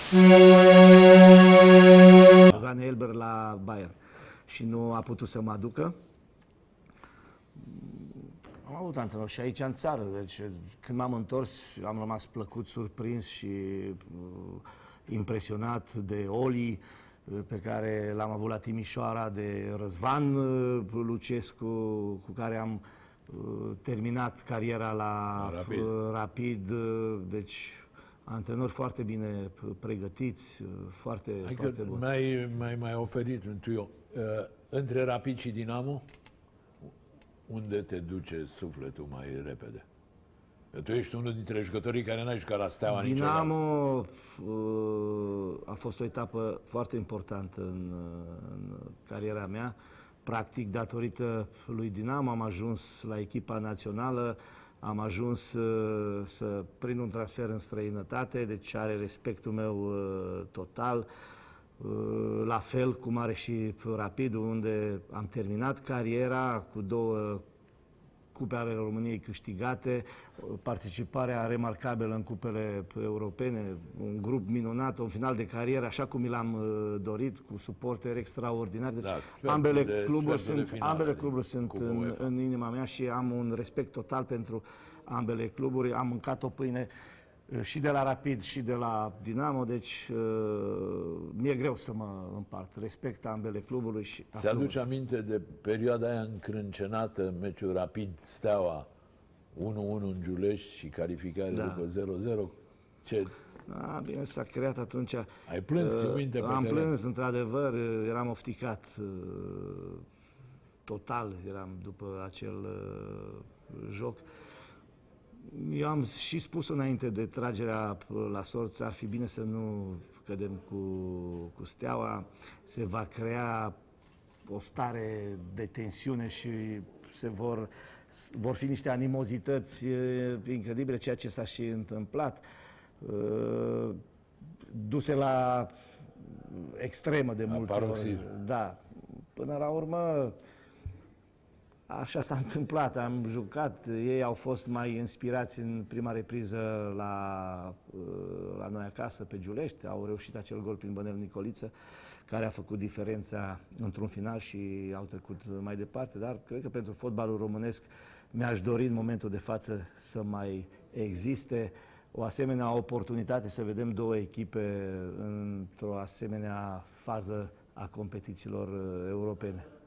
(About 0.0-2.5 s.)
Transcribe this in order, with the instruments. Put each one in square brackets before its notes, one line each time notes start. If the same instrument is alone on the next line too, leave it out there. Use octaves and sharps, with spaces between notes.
[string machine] F#3 C#5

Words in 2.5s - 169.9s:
Giovanni Elber la Bayern și nu a putut să mă aducă. Am avut antrenor și aici în țară, deci când m-am întors am rămas plăcut, surprins și uh, impresionat de Oli uh, pe care l-am avut la Timișoara, de Răzvan uh, Lucescu cu care am uh, terminat cariera la La Rapid. uh, Rapid, uh, deci antrenori foarte bine p- pregătiți, uh, foarte, Adică foarte buni. mai, mai, mai oferit un tuio. Uh, între Rapid și Dinamo, unde te duce sufletul mai repede? Că tu ești unul dintre jucătorii care n-ai jucat la Steaua niciodată. Dinamo uh, a fost o etapă foarte importantă în, uh, în cariera mea. Practic, datorită lui Dinamo am ajuns la echipa națională, am ajuns uh, să prind un transfer în străinătate, deci are respectul meu uh, total. Uh, La fel cum are și Rapidul, unde am terminat cariera cu două cupe ale României câștigate, participarea remarcabilă în cupele europene, un grup minunat, un final de carieră, așa cum mi l-am uh, dorit, cu suporteri extraordinari. Deci Da, sfertul ambele de- cluburi sfertul de sunt, finală ambele din cluburi sunt Cupa în, UEFA. în inima mea și am un respect total pentru ambele cluburi. Am mâncat o pâine uh, și de la Rapid și de la Dinamo, deci uh, mi-e greu să mă împart. Respect ambele cluburi și a Ți-aduci clubului. aminte de perioada aia încrâncenată, meciul Rapid Steaua 1-1 în Giulești și calificare Da. după 0-0? Ce A, bine, s-a creat atunci. Ai plâns, ții Uh, minte, pe Am teren? plâns, într-adevăr, uh, eram ofticat uh, total, eram după acel uh, joc. Eu am și spus înainte de tragerea la sorți, ar fi bine să nu cădem cu, cu steaua, se va crea o stare de tensiune și se vor, vor fi niște animozități eh, incredibile, ceea ce s-a și întâmplat. Eh, Duse la extremă de multe ori. paroxism. Da. Până la urmă, Așa s-a întâmplat, am jucat, ei au fost mai inspirați în prima repriză la, uh, la noi acasă, pe Giulești, au reușit acel gol prin Bănel Nicoliță, care a făcut diferența într-un final și au trecut mai departe, dar cred că pentru fotbalul românesc mi-aș dori în momentul de față să mai existe o asemenea oportunitate să vedem două echipe într-o asemenea fază a competițiilor uh, europene.